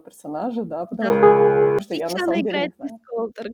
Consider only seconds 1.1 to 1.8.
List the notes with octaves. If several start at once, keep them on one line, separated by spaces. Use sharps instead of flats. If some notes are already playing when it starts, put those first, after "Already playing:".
Already playing: C#2 C#3 G#3 A#4
G#4